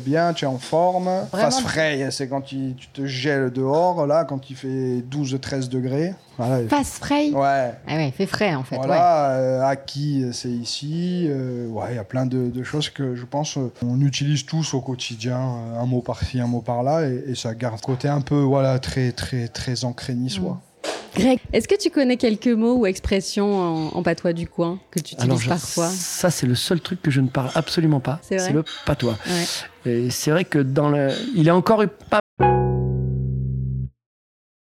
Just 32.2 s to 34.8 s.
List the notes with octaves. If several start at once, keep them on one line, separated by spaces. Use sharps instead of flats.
C2 F#4 B4 G#5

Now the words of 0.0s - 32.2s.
bien, tu es en forme. Face frais, c'est quand tu, tu te gèles dehors, là, quand il fait 12-13 degrés. Voilà. Face frais? Ouais. Ah ouais, fait frais en fait. ouais. Voilà, euh, acquis, euh, c'est ici. euh, ouais, il y a plein de, de choses que je pense euh, on utilise tous au quotidien, euh, un mot par-ci, un mot par-là, et, et ça garde côté un peu, voilà, très, très, très ancré niçois. Greg, est-ce que tu connais quelques mots ou expressions en, en patois du coin que tu utilises Alors, je- parfois Ça, c'est le seul truc que je ne parle absolument pas. C'est vrai C'est le patois. Ouais. Et c'est vrai que dans le, il est encore pas